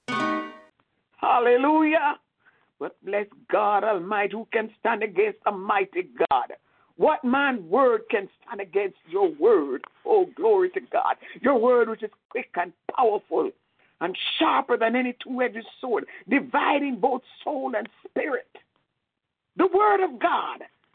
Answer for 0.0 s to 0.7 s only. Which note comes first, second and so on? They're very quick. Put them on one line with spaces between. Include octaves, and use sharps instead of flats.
B3 A3 G4 D#4